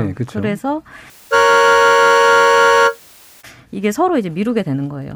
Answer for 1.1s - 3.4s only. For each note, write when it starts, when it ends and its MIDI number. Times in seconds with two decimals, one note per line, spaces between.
1.32 2.87 70
1.32 2.87 73
1.32 2.87 89
1.32 2.87 90